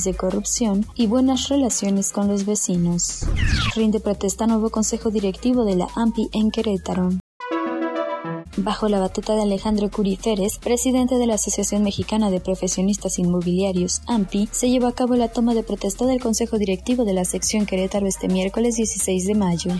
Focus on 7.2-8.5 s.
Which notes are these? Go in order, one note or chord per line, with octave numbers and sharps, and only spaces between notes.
B4
E4 C#5
B3
E4
E4 D5
E4
E3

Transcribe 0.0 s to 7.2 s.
de corrupción y buenas relaciones con los vecinos. Rinde protesta nuevo consejo directivo de la AMPI en Querétaro.